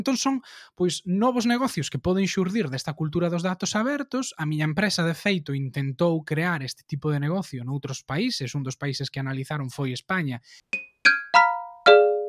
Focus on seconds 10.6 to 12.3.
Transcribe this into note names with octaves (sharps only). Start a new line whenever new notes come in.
D#7
F6 G6 G#6 D7 D#7
F5 A#5 B5 F6 B6
G#4 D5 F5 F6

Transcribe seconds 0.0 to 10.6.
Entón son pois novos negocios que poden xurdir desta cultura dos datos abertos. A miña empresa de feito intentou crear este tipo de negocio noutros países, un dos países que analizaron foi España